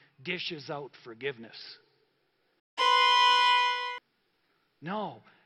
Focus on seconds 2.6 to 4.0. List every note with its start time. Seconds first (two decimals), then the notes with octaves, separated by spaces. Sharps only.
2.78 B4 C6